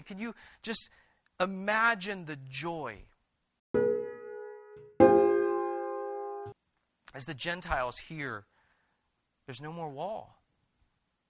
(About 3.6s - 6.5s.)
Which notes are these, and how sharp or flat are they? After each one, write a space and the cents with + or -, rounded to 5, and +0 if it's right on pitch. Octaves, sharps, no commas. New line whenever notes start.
G#4 +20 B4 -40
F4 +0 G#4 -45 C5 +0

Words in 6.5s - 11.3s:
as the Gentiles hear, there's no more wall.